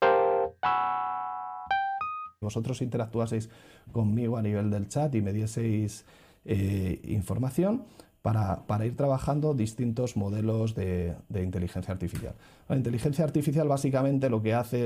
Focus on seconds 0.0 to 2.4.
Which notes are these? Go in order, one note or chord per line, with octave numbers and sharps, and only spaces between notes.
G4 A#4 C5 F5 G5 A5
F#5 G#5 B5 C#6 E6
G5
D#6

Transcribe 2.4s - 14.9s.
vosotros interactuaseis conmigo a nivel del chat y me dieseis eh, información. para, ir trabajando distintos modelos de, inteligencia artificial. La inteligencia artificial básicamente lo que hace